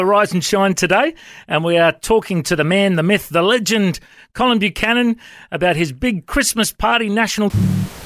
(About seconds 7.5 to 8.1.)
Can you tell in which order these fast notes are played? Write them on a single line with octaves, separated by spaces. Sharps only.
G#2 D#3 F#3 D3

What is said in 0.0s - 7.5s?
Rise and Shine today, and we are talking to the man, the myth, the legend, Colin Buchanan, about his big Christmas party national